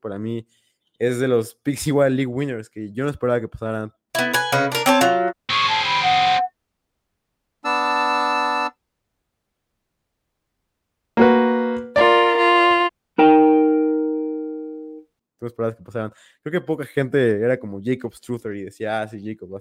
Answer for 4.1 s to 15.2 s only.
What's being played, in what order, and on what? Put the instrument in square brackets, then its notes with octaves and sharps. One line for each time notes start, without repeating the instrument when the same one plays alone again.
[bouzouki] B3 E4
B4 G#5
C#3 C#4 B4 D#5
D4 A#4
C4 C#5 A5
F#3 F4
[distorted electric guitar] C4 G#4 [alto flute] C#6
[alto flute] A5
B5
F#5
[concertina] B3 D4 A5 E6
[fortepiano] A#3 F#4 B4
[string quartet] F4 A#4 [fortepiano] D5
[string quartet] F4
[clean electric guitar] D#4 A#4 G5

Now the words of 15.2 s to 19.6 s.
No esperabas que pasaran. Creo que poca gente era como Jacobs Truther y decía, ah, sí, Jacob va a